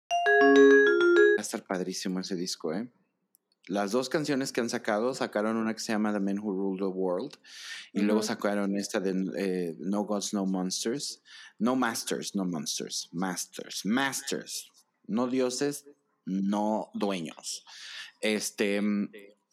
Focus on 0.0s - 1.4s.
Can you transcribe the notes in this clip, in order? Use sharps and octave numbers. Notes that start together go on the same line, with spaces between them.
F5
G#4
C#4
G#4
G#4
F4
F4
G#4